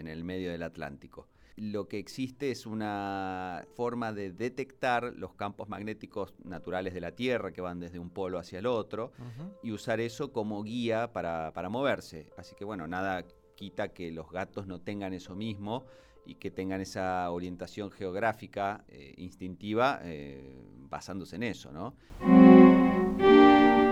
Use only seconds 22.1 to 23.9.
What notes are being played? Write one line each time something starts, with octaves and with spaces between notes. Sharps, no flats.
F#3 G#3 C4 F#4
A#3 D4 G4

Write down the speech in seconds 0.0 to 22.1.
en el medio del Atlántico? lo que existe es una forma de detectar los campos magnéticos naturales de la Tierra que van desde un polo hacia el otro y usar eso como guía para, para moverse. Así que bueno, nada quita que los gatos no tengan eso mismo y que tengan esa orientación geográfica eh, instintiva eh, basándose en eso, ¿no?